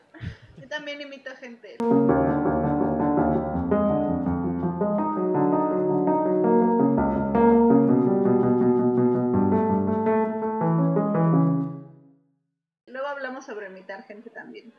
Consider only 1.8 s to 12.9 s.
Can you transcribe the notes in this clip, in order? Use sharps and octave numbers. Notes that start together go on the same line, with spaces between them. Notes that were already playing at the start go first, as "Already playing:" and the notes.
Already playing: A#3
C#3
D#2
D3
D#2
D3
D#2
D3
D#2
D#2
F2
G#3
D3
F2
F2
F3
F3
G#3
D#4
F#3
D3
D#4
F#3
D3
D#4
F#3
A#3
A#3
C#3
C#2
C#2
A#3
A#3
C#3
B2
G3
B2
B2
B2
B2
B2
B2
G2
A3
G2
A3
A3
A3
A3
E3
C#4
G#3
E3
C#3